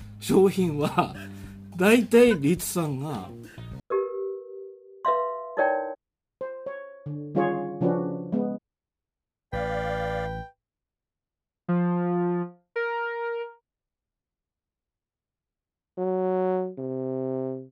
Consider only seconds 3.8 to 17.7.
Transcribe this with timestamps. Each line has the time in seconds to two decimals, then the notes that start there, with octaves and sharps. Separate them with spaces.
3.90 G4 A#4 B4
5.05 B4 E5 F5 C6
5.57 D#4 E4 A#4 C#5 D5 G5
6.41 C5
6.66 C#5
7.06 D3
7.35 D#3 G3 C#4 F4 G#4 C#5
7.81 C#3 F3 C#4 D4 F#4 B4
8.32 G#3 B3
9.53 A1 B4 D5 F5 G5
11.68 F3
12.76 A#4
15.98 F#3
16.78 C3